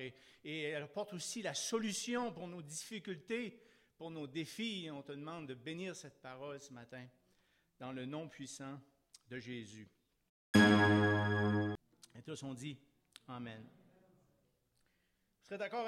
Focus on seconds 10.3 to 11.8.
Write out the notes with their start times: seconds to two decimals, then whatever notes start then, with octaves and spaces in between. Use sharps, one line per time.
10.54 G#2 G#6